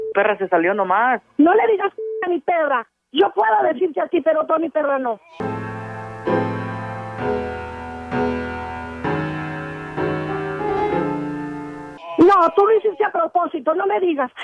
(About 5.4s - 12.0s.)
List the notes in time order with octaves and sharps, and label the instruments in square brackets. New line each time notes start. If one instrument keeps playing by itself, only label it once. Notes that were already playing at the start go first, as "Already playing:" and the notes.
Already playing: [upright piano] A2 F3 G#3 C4 [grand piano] A4
[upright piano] A2 F3 G#3 C4
E2 B2 G#3
E2 B2 G#3
[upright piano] F#2 D#3 G#3 [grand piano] G#4
[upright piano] F#2 D#3 G#3 [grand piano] F#4
[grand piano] G4
G#4
G4
G#4
[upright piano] D3 F3 G#3 [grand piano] A4